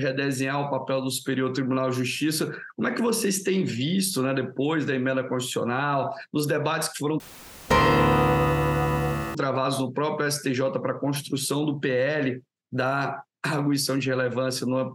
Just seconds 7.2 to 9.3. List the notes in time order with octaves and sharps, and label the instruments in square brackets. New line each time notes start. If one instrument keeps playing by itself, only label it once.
[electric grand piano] A1 [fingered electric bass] D2 [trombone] B3 [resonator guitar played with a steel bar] A#4 C5